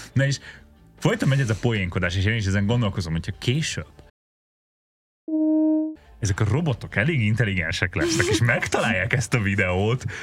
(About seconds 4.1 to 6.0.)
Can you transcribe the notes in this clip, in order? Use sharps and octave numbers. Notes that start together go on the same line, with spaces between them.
D#4